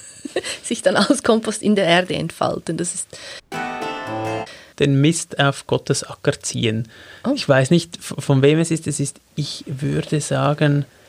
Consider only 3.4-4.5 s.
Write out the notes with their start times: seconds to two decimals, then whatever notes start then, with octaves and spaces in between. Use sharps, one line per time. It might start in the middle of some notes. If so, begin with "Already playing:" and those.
3.52 A3 B3 G4 D#5 E5 F#5
3.81 C4 D4 A4 C5 E5
4.07 A2 E4
4.25 F3 A#4 C5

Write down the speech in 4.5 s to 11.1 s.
den Mist auf Gottes Acker ziehen. Oh. Ich weiß nicht, von wem es ist. Es ist, ich würde sagen,